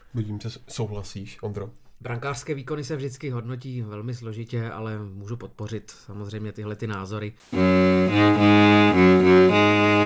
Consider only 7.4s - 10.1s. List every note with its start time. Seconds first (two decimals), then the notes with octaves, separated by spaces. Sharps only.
7.54 F#2 F#3
8.11 G#2 G#3
8.39 G#2 G#3
8.95 F#2 F#3
9.24 F#2 F#3
9.52 G#2 G#3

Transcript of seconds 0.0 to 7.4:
Vidím, že souhlasíš, Ondro. Brankářské výkony se vždycky hodnotí velmi složitě, ale můžu podpořit samozřejmě tyhle ty názory.